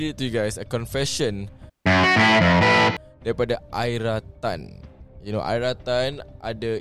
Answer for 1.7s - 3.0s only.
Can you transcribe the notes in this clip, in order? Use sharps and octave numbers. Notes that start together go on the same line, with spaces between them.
F#2
F#4
A2 E4
F2
A2 B4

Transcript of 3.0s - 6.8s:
Daripada Aira Tan. You know Aira Tan Ada